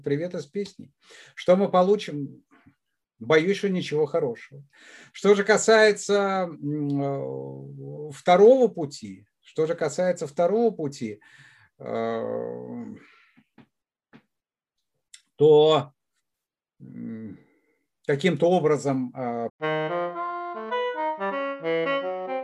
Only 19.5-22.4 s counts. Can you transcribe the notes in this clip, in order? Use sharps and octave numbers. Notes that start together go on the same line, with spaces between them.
D#3
F3
F4
A3
B4
D#4
G3
C#4
E3
C#4
F#3
C4